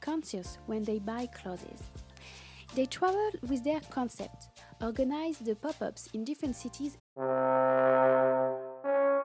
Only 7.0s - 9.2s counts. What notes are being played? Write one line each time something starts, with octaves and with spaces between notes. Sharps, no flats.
C3
C#4